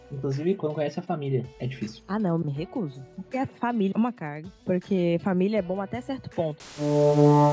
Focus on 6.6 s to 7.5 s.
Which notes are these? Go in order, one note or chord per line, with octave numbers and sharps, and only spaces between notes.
D3
D3